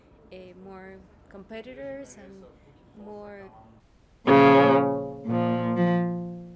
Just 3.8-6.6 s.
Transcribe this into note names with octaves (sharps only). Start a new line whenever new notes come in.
A#2 C#3 F3 C#4
A#2 F3
F3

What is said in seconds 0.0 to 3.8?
uh, more competitors and more